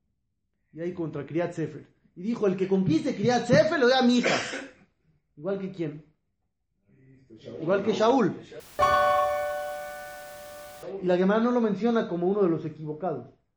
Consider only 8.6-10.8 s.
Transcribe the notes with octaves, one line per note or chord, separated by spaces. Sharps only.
D5 F#5 C#6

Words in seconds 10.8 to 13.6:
Y la Gemara no lo menciona como uno de los equivocados.